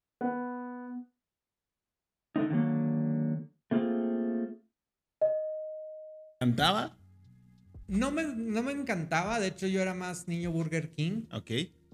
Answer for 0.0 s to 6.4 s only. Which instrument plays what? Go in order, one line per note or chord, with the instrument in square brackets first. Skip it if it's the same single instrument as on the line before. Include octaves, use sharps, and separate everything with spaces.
[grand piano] B3
[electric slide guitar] D3 A3 C4 D#4
D3 D#3 F#3 A#3
A3 A#3 C4 F4 G#4
[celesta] D#5